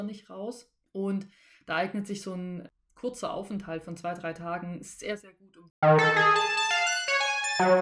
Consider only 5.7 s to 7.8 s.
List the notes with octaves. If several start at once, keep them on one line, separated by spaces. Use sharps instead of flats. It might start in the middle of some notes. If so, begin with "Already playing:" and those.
D#3
A4
G#4
A5
A5
F5
F#6
C#5
G#5
A6
F#3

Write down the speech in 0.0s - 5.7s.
nicht raus. Und da eignet sich so ein kurzer Aufenthalt von zwei, drei Tagen sehr, sehr gut, um